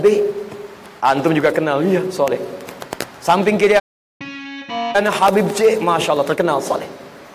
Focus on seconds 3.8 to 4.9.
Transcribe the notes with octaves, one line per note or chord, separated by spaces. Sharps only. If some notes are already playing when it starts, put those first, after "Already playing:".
C#4
A#3 C#4 B5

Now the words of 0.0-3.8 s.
B, antum juga kenal, iya, soleh. Samping kiri